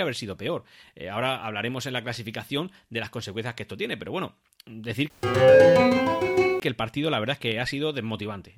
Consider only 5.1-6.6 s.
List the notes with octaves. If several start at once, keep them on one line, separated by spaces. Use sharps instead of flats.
B2
C3
D3
E3
B3
C4
E4
F#4
F#4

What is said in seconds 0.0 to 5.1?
haber sido peor. Eh, ahora hablaremos en la clasificación de las consecuencias que esto tiene, pero bueno, decir